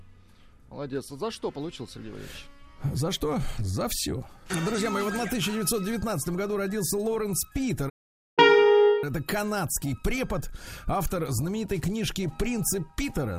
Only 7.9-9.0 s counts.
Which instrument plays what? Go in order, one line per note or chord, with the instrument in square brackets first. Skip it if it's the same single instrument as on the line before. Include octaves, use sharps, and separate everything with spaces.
[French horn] G#4 [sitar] A#4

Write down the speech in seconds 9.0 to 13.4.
Это канадский препод, автор знаменитой книжки «Принцип Питера».